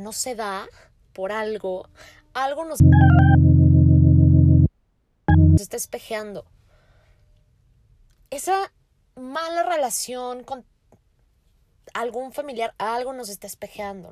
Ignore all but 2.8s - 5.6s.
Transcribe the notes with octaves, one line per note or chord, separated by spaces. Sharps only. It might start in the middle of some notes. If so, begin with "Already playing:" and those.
Already playing: F2 C3 D#3
G#5
G5
F5
G5
F2 D#3 G#5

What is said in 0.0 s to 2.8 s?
no se da por algo, algo nos